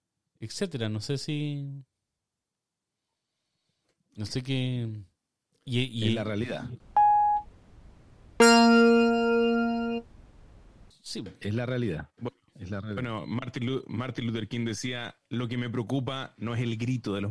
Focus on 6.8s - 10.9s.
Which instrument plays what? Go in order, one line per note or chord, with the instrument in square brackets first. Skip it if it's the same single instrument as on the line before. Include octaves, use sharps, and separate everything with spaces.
[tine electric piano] G#5
[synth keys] A#3 F6 D#7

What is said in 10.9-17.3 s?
Sí. Es la realidad. Bueno, Martin, Luther King decía: Lo que me preocupa no es el grito de los